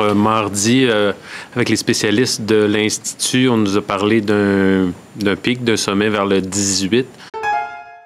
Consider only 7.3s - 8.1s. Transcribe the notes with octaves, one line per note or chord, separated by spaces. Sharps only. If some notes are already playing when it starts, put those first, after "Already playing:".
A4
G#5
F5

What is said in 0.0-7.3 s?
Euh, mardi, euh, avec les spécialistes de l'Institut, on nous a parlé d'un pic, d'un sommet vers le 18.